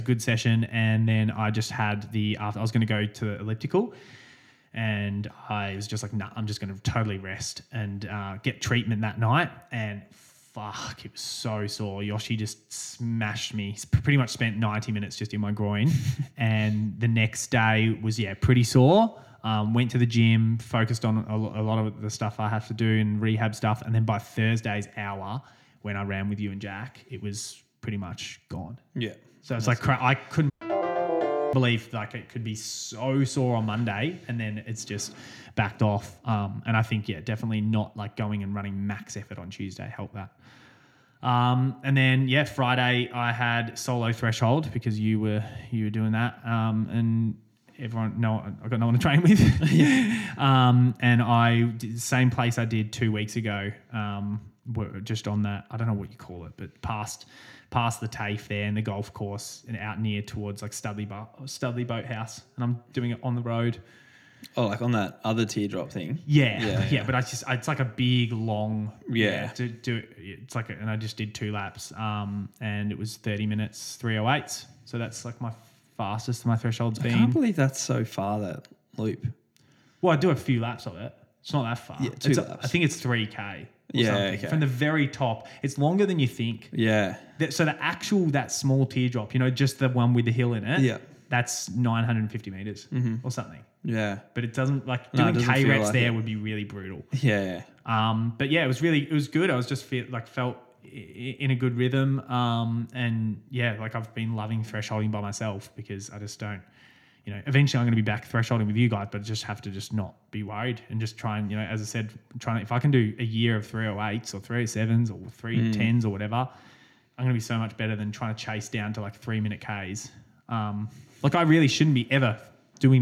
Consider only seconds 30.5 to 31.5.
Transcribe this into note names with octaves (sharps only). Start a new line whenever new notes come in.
E4
G3 F4
F3 G4
F3 F4
E3
D3 F4